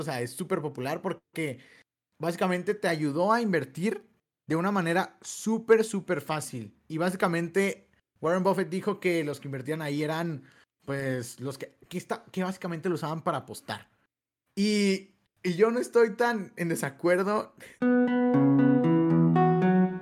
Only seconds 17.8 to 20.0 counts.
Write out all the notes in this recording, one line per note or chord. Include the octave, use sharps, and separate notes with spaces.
B3
B3
C#3
B3
E3
E2
F#4
F#3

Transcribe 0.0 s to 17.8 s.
O sea, es súper popular porque básicamente te ayudó a invertir de una manera súper, súper fácil. Y básicamente Warren Buffett dijo que los que invertían ahí eran, pues, los que, que, está, que básicamente lo usaban para apostar. Y, y yo no estoy tan en desacuerdo